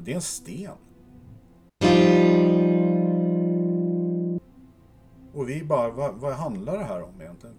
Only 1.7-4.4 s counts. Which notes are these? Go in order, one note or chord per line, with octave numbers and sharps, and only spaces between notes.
F3 G3 D#4 F4